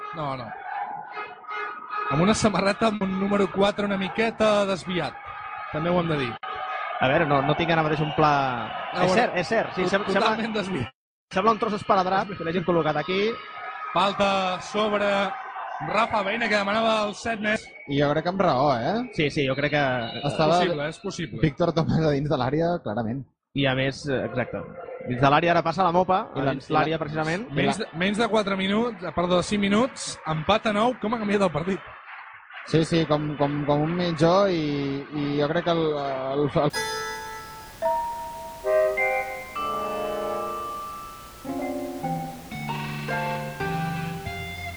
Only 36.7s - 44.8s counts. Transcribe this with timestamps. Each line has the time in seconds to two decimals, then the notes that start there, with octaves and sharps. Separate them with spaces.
36.74 A4 B4 G#5
37.82 E5 A#5
38.63 G4 C5 D#5
38.97 C5 F#5 G5 C7
39.56 A#2 D3 G#3 D6 E6
41.45 C4 C#4 F4
41.59 D5 F#5
42.03 E3 B3 C4 C5 G5
42.52 D3 A3 F#5
42.69 F#4 G4 A#5
43.08 C5 F5 A5
43.60 F#1 E3 C#4 G4
44.26 F2 F5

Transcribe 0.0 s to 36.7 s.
No, no. Amb una samarreta amb un número 4 una miqueta desviat. També ho hem de dir. A veure, no, no tinc ara mateix un pla... A és cert, és cert. Sí, sem- sembla, Totalment desviat. sembla un tros esparadrap que l'hagin col·locat aquí. Falta sobre Rafa Beina, que demanava el set més. I jo crec que amb raó, eh? Sí, sí, jo crec que... És Estava possible, és possible. Víctor Tomàs a dins de l'àrea, clarament. I a més, eh, exacte. Dins de l'àrea ara passa la mopa, I dins l'àrea precisament. Menys de, menys de 4 minuts, eh, perdó, 5 minuts, empat a 9, com ha canviat el partit? Sí, sí, com, com, com un mitjó i, i jo crec que el, el, el